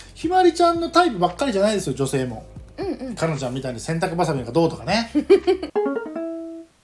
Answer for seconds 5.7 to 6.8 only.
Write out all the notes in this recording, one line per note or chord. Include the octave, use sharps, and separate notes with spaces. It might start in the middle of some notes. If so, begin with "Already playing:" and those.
G#4
C#4
A#4
D#4
E4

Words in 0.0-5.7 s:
ひまりちゃんのタイプばっかりじゃないですよ女性も、うんうん。かのちゃんみたいに洗濯ばさみがどうとかね